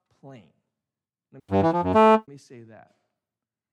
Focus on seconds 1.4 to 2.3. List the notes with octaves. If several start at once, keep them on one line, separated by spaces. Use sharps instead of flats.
G2
E3
F3
F#2
A3